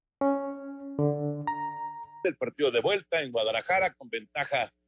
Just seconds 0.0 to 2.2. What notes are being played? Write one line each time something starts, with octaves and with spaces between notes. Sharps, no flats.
C#4
D3
A#5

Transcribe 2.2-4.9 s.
el partido de vuelta en Guadalajara con ventaja